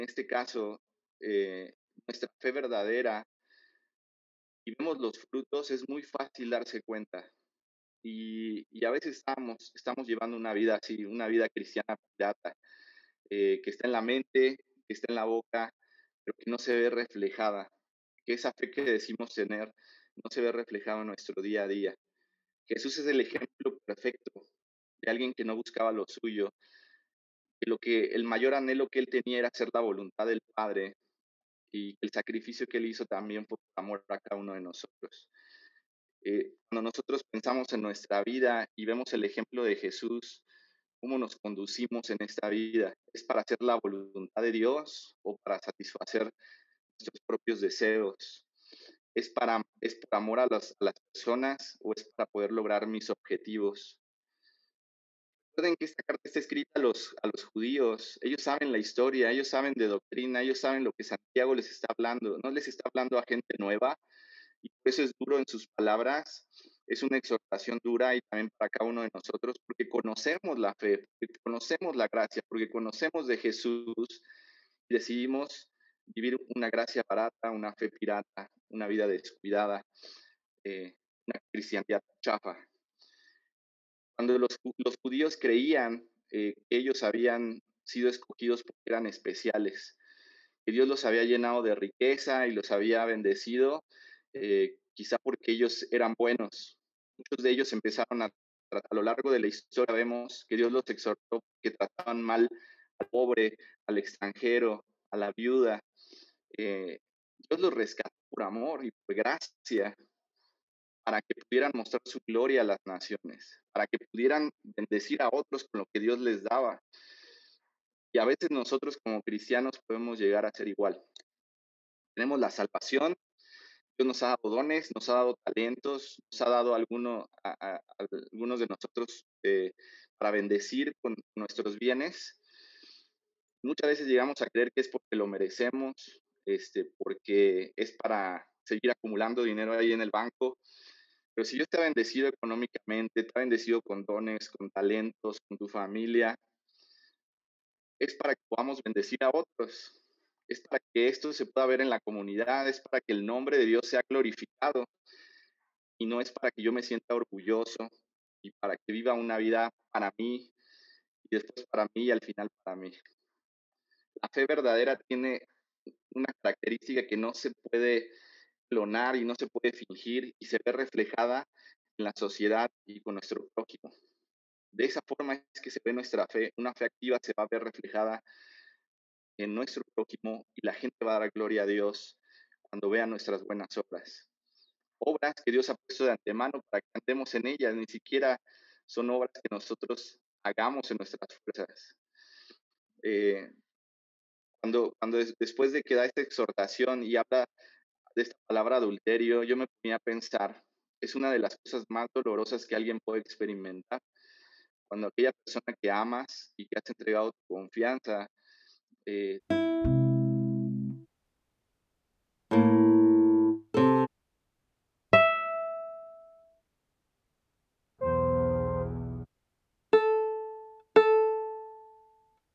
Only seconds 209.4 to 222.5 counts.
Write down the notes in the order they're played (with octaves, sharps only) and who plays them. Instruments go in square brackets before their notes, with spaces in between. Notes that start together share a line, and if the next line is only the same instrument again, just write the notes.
[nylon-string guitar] E4
[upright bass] C3 G#3
[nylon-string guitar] A2 A#3
C3 A4
[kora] E5
[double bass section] B1 E2 [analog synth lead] C5
[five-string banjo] A4
A4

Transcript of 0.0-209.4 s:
este caso, eh, nuestra fe verdadera y vemos los frutos, es muy fácil darse cuenta. Y, y a veces estamos, estamos llevando una vida así, una vida cristiana pirata, eh, que está en la mente, que está en la boca, pero que no se ve reflejada, que esa fe que decimos tener no se ve reflejada en nuestro día a día. Jesús es el ejemplo perfecto de alguien que no buscaba lo suyo, que lo que el mayor anhelo que él tenía era hacer la voluntad del Padre y el sacrificio que él hizo también por amor a cada uno de nosotros. Eh, cuando nosotros pensamos en nuestra vida y vemos el ejemplo de Jesús, cómo nos conducimos en esta vida, ¿es para hacer la voluntad de Dios o para satisfacer nuestros propios deseos? ¿Es para, es por amor a las, personas o es para poder lograr mis objetivos? Recuerden que esta carta está escrita a los, a los judíos. Ellos saben la historia, ellos saben de doctrina, ellos saben lo que Santiago les está hablando. No les está hablando a gente nueva y por eso es duro en sus palabras. Es una exhortación dura y también para cada uno de nosotros porque conocemos la fe, porque conocemos la gracia, porque conocemos de Jesús y decidimos vivir una gracia barata, una fe pirata, una vida descuidada, eh, una cristianidad chafa. Cuando los, judíos creían eh, que ellos habían sido escogidos porque eran especiales, que Dios los había llenado de riqueza y los había bendecido, eh, quizá porque ellos eran buenos. Muchos de ellos empezaron a, a lo largo de la historia, vemos que Dios los exhortó que trataban mal al pobre, al extranjero, a la viuda. Dios los rescató por amor y por gracia, para que pudieran mostrar su gloria a las naciones, para que pudieran bendecir a otros con lo que Dios les daba. Y a veces nosotros como cristianos podemos llegar a ser igual. Tenemos la salvación, Dios nos ha dado dones, nos ha dado talentos, nos ha dado alguno, a, algunos de nosotros eh, para bendecir con nuestros bienes. Muchas veces llegamos a creer que es porque lo merecemos, este, porque es para seguir acumulando dinero ahí en el banco. Pero si Dios te ha bendecido económicamente, te ha bendecido con dones, con talentos, con tu familia, es para que podamos bendecir a otros, es para que esto se pueda ver en la comunidad, es para que el nombre de Dios sea glorificado y no es para que yo me sienta orgulloso y para que viva una vida para mí y después para mí y al final para mí. La fe verdadera tiene una característica que no se puede clonar y no se puede fingir y se ve reflejada en la sociedad y con nuestro prójimo. De esa forma es que se ve nuestra fe. Una fe activa se va a ver reflejada en nuestro prójimo y la gente va a dar gloria a Dios cuando vea nuestras buenas obras. Obras que Dios ha puesto de antemano para que andemos en ellas, ni siquiera son obras que nosotros hagamos en nuestras fuerzas. Eh, cuando, cuando después de que da esta exhortación y habla de esta palabra adulterio, yo me ponía a pensar, es una de las cosas más dolorosas que alguien puede experimentar. Cuando aquella persona que amas y que has entregado tu confianza eh,